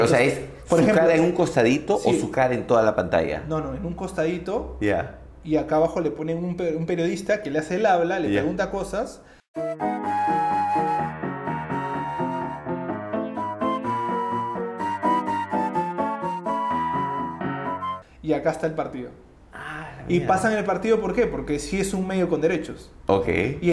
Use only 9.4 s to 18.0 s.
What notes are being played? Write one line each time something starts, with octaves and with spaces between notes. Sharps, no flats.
D#3 E5
G#3 B3 D#4 G#4 F#5
G2 G#5
D#3 F#3
G2
D#3 F#3
D#2
C#3 F#3
D#2 A#5
C#3 F#3 A#5
D2
C3 F3
D2
C3 F3
G#2
E3 A3 C4
G#2 B5
E3 A3 C4 C6
A#2 B5
F#3 A#3
A#2
F#3 A#3
G2 A#5
E3 G3 B3 D#4 B5
G2 A#5
E3 G3 B3 D#4 A5
F3 A5
A3 C#4 A5
F3 A#5
A3 C#4 B5
E2
C#3 F#3
E2
C#3 F#3
F#2 B5
C6